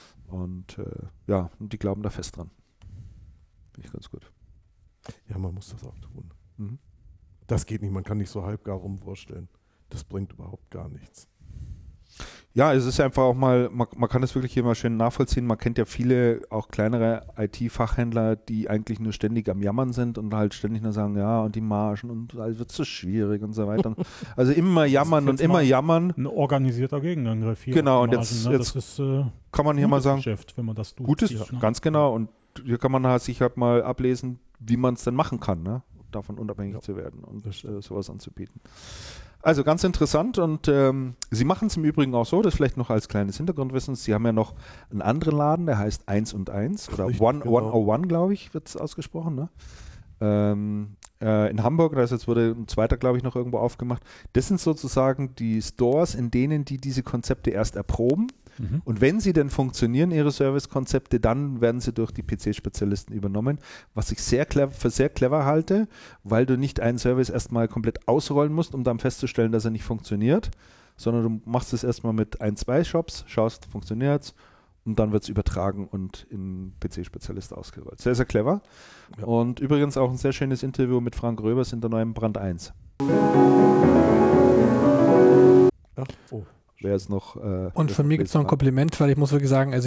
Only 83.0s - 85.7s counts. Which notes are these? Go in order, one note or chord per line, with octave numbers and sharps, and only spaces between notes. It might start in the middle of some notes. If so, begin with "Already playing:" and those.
Already playing: C#3 G#4
E3 G#3
G#4
C#3 F#4
E3 G#3
E2 C#4
E4
B2 A3 F#4
G#4
E2 C#4
B2 A3
C#3 D4
E4
F#3 B3 F#4 G#4
C#3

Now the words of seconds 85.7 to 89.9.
Ja. Oh. Wer ist noch. Äh, und von mir gibt es noch ein Kompliment, weil ich muss wirklich sagen, also